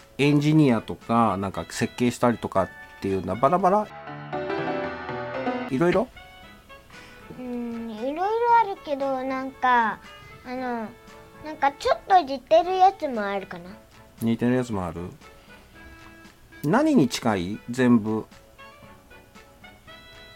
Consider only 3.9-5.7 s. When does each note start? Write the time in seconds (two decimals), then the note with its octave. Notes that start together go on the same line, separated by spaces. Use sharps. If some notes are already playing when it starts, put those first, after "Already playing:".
Already playing: D2 A3
4.07 D3
4.33 E2 D4 F#4
4.50 E4 G4
4.58 C3 E3
4.67 D4 F#4
4.84 E2
5.09 B2
5.34 C2 C4
5.46 B3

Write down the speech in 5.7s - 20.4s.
いろいろ？うんいろいろあるけどなんかあのなんかちょっと似てるやつもあるかな。似てるやつもある？何に近い？全部